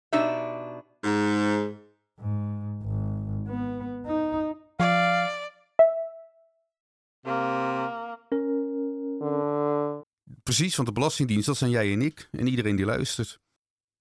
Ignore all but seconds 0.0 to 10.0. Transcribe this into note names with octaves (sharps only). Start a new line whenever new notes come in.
B2 D4 D#4 G4 E5
G#2
G#2
G#1
B3
D#4
F3 D5 F5
E5
C3 A#3
C#4 A#4
D3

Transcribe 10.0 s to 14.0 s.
Precies, van de belastingdienst, dat zijn jij en ik en iedereen die luistert.